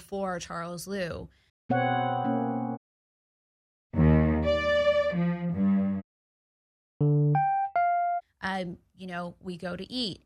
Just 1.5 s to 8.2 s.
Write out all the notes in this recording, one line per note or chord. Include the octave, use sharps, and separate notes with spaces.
B2 B3 C4 C#5 F#5
A#3 C#4
D#2
D5
F3
G2
D3
G5
F5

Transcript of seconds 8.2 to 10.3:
um, you know, we go to eat